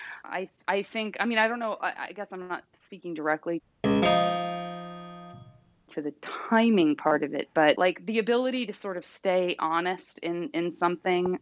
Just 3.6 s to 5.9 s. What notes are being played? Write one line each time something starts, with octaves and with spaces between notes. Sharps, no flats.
C#2
F3 D#4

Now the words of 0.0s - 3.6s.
I I think I mean I don't know I, I, guess I'm not speaking directly